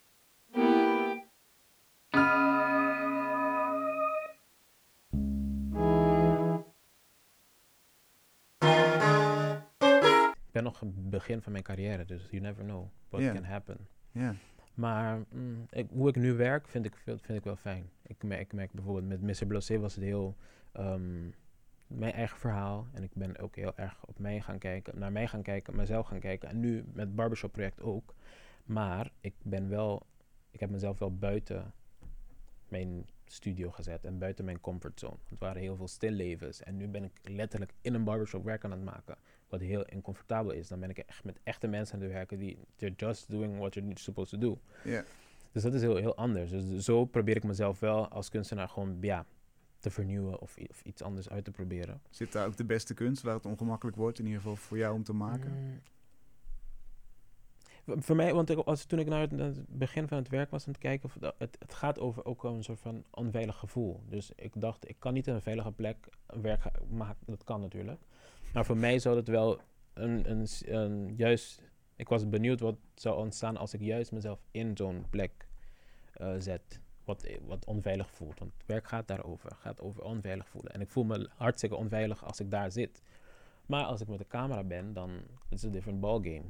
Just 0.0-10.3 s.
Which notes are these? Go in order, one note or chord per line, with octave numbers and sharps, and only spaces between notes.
A#3 B3 E4 G4
C#3 B3 D#5 F6
C#2
E3 D#4 G#4
E2 D#3 F4
D3 G#3
C#4 C5
E4 G#4 A#4